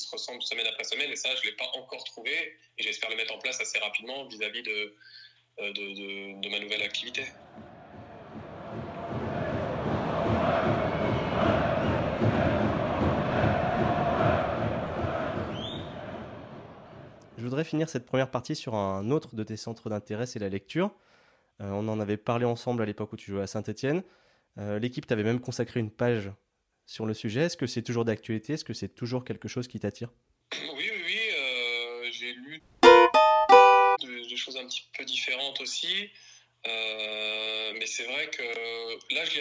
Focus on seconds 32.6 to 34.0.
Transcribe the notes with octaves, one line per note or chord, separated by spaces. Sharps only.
F4 A#4 B4
D#5 A5
G4 B4